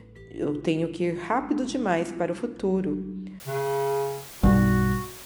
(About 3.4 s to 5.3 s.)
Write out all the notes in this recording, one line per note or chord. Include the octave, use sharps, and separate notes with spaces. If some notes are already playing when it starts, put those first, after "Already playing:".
C#3
B1 G2 G3 F#4